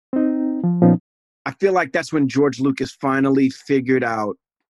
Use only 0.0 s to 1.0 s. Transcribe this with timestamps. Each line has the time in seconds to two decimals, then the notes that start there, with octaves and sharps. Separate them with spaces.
0.13 C4 D#4
0.64 F3
0.82 A#2 F3 B3 C#4 D#4